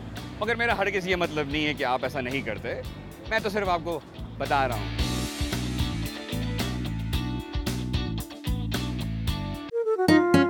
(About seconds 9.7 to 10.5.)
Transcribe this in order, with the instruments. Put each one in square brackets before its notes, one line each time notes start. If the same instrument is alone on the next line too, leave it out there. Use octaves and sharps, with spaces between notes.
[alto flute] A#4
A4
F#4
[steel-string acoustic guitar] D#4 [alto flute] F4
[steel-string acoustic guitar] C#4